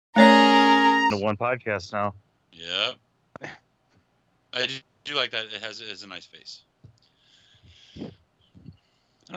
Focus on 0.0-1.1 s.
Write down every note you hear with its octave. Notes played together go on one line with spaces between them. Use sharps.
A3 C#4 G#4 A#4 C#5 D5 A#5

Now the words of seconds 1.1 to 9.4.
to one podcast now Yep. I do, do like that. It has, it has a nice face. I